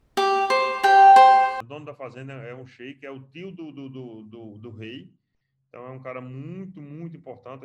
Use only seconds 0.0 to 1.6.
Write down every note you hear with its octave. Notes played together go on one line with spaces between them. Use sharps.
G4 D6
C5
G4 G5
C5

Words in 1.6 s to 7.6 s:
O dono da fazenda é um sheik, é o tio do, do, do, do, do rei. Então é um cara muito, muito importante.